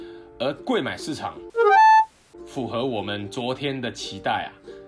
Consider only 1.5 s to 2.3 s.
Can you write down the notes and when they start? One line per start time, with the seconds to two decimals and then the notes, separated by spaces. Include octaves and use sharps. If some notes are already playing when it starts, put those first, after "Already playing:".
1.57 A#4
1.63 G#4
1.70 G5
1.76 A5